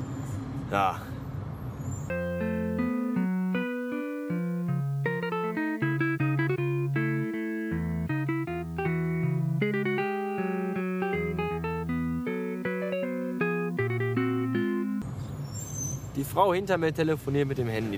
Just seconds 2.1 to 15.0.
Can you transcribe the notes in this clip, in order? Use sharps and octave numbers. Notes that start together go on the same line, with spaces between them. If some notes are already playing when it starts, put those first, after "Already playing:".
Already playing: F2 C5
A3
B3
F#3
B3 B4
D4
F3
C#3
F3 A#4
A#4
A4
A3
D#4
C#3 E4
E4
C#3 D#4
E4
F#4
C#3 F4
A3 E4
A3
E2
C#3 D#4
E4
E2 F4
G4
E3 F#4
C#3
G#3 G#4
G4
F#4
G#3 G4
F#3
F#3
G4
E2 G#4
G#4
E2
A4
B3
F#3 A4
F#3 B4
D5
C#5
B3 C5
F3 G#4
A#2 G4
F#4
G4
C4 F#4
G#3 F4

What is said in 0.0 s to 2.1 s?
Ja.